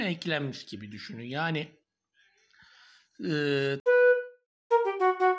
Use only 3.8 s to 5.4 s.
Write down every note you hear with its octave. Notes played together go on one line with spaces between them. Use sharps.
B4
A#4
G4
F#4
F#4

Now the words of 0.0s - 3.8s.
eklenmiş gibi düşünün. Yani e,